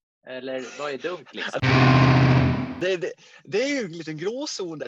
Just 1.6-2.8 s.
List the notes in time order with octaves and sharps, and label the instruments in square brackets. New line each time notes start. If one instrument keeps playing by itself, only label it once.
[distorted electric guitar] E2 C3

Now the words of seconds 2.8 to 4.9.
det, det, det är ju en liten gråzon där.